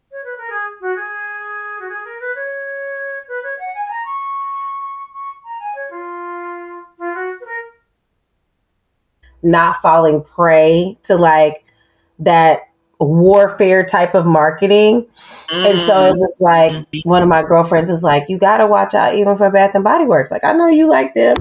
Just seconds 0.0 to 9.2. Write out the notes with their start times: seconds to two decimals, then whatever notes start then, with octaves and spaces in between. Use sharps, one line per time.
0.12 C#5
0.24 B4
0.38 A#4
0.50 G#4
0.81 F#4
0.96 G#4
1.79 F#4
1.89 G#4
2.04 A#4
2.20 B4
2.35 C#5
3.28 B4
3.43 C#5
3.59 F#5
3.75 G#5
3.85 G#5
3.90 A#5
4.05 C#6
5.14 C#6
5.45 A#5
5.60 G#5
5.75 C#5
5.91 F4
6.99 F4
7.14 F#4
7.41 B4
7.45 A#4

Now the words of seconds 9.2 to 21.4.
not falling prey to like that warfare type of marketing. Mm-hmm. And so it was like mm-hmm. one of my girlfriends is like, You gotta watch out even for Bath and Body Works. Like, I know you like them.